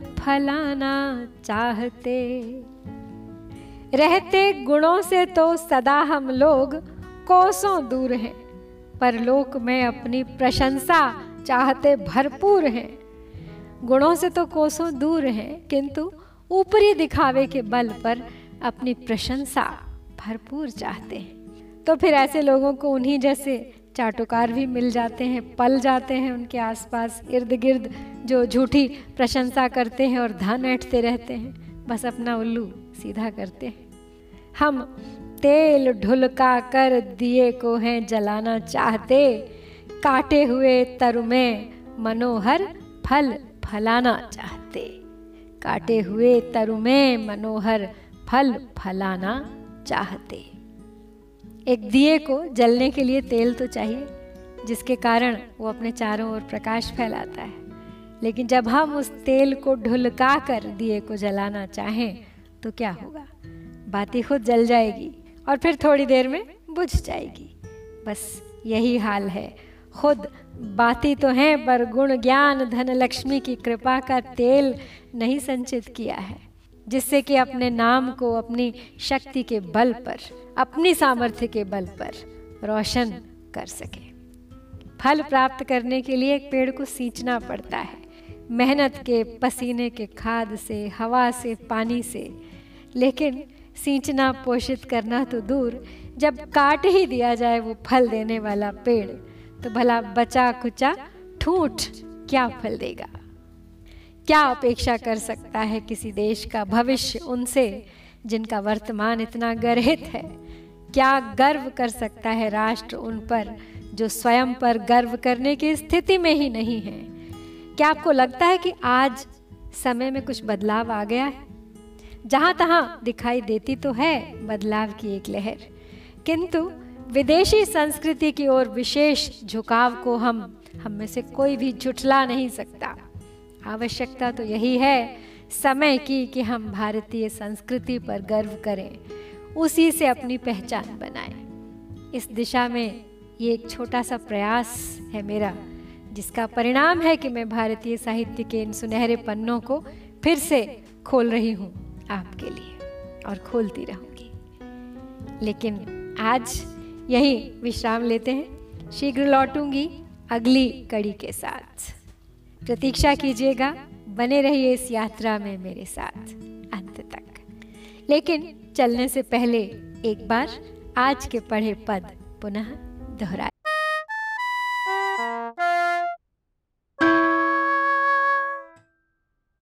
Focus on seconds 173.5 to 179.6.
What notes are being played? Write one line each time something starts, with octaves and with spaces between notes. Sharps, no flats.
D#5
A5
B5
G4
A#3
F4 F5
E4 C#5 G6